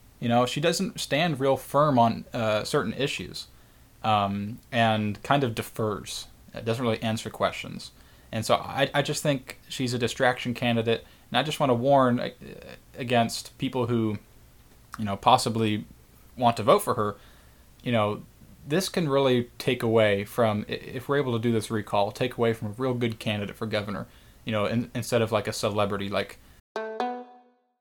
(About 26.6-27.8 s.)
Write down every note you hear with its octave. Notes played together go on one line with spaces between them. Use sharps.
A3
B3